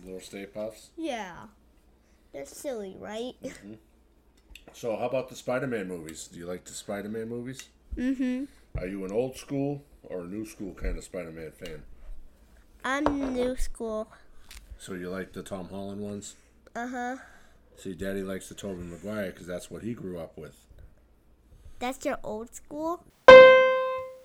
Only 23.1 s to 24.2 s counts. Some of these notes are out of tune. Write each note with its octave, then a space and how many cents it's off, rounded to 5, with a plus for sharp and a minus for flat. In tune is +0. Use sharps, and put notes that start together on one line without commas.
C5 -15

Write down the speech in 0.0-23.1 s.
Little Stay Puffs? Yeah. They're silly, right? Mm-hmm. So, how about the Spider Man movies? Do you like the Spider Man movies? Mm-hmm. Are you an old school or a new school kind of Spider Man fan? I'm new school. So, you like the Tom Holland ones? Uh-huh. See, Daddy likes the Tobey Maguire because that's what he grew up with. That's your old school?